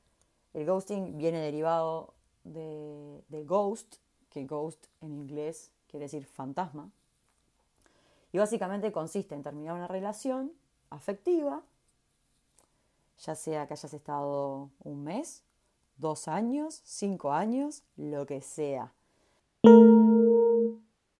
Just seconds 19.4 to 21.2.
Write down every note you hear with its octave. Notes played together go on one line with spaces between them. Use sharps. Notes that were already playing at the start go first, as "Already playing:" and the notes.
A3 A#4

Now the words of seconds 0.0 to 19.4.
El ghosting viene derivado de, de ghost, que ghost en inglés quiere decir fantasma. Y básicamente consiste en terminar una relación afectiva, ya sea que hayas estado un mes, dos años, cinco años, lo que sea.